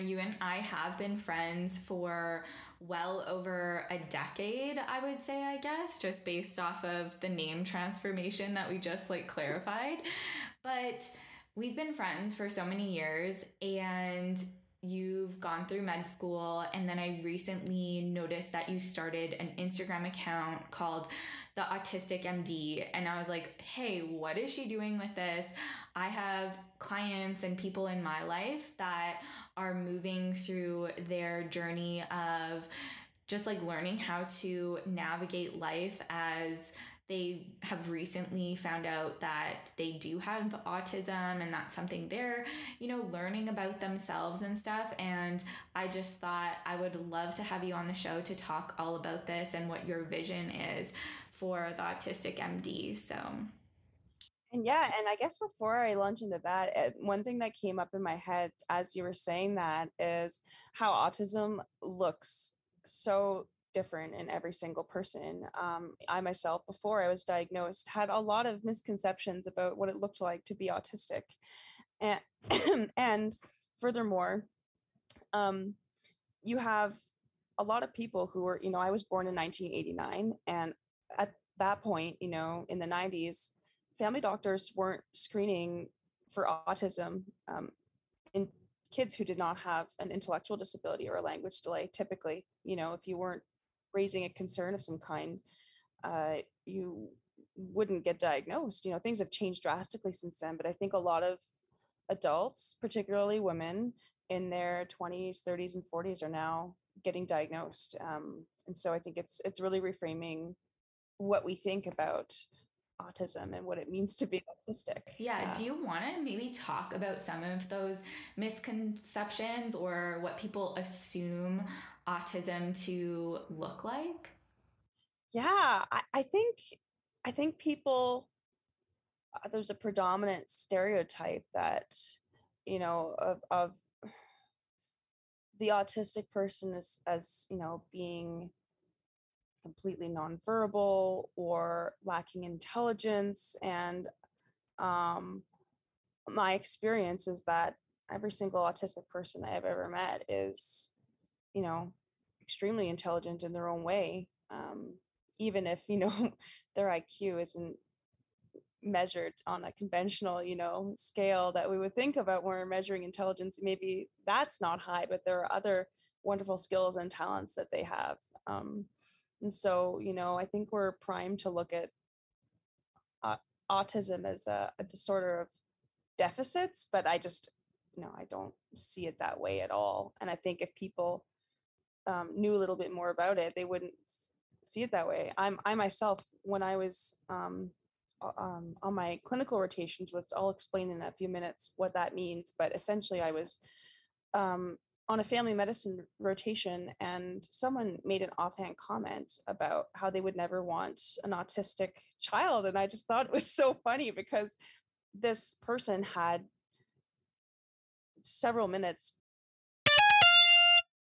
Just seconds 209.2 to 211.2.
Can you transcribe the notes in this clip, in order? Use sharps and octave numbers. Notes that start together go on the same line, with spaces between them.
D5
G#5
G#5
F5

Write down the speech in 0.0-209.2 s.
you and I have been friends for well over a decade, I would say, I guess, just based off of the name transformation that we just like clarified. But we've been friends for so many years and you've gone through med school and then I recently noticed that you started an Instagram account called the Autistic MD and I was like, "Hey, what is she doing with this? I have clients and people in my life that are moving through their journey of just like learning how to navigate life as they have recently found out that they do have autism and that's something they're, you know, learning about themselves and stuff. And I just thought I would love to have you on the show to talk all about this and what your vision is for the Autistic MD. So. And yeah, and I guess before I launch into that, eh, one thing that came up in my head as you were saying that is how autism looks so different in every single person. Um, I myself, before I was diagnosed, had a lot of misconceptions about what it looked like to be autistic. And, and furthermore, um, you have a lot of people who were, you know, I was born in 1989. And at that point, you know, in the 90s, family doctors weren't screening for autism um, in kids who did not have an intellectual disability or a language delay typically you know if you weren't raising a concern of some kind, uh, you wouldn't get diagnosed. You know, things have changed drastically since then, but I think a lot of adults, particularly women in their 20s, 30s, and 40s, are now getting diagnosed. Um, and so I think it's it's really reframing what we think about autism and what it means to be autistic. Yeah. Do you want to maybe talk about some of those misconceptions or what people assume autism to look like? Yeah, I, I think I think people uh, there's a predominant stereotype that you know of of the autistic person as as you know being completely nonverbal or lacking intelligence. And um, my experience is that every single autistic person i've ever met is you know extremely intelligent in their own way. Um, even if you know their iq isn't measured on a conventional you know scale that we would think about when we're measuring intelligence maybe that's not high but there are other wonderful skills and talents that they have. Um, and so you know i think we're primed to look at uh, autism as a, a disorder of deficits but i just you know i don't see it that way at all and i think if people um, knew a little bit more about it they wouldn't see it that way i'm i myself when i was um, um, on my clinical rotations, which I'll explain in a few minutes what that means. But essentially, I was um, on a family medicine rotation, and someone made an offhand comment about how they would never want an autistic child. And I just thought it was so funny because this person had several minutes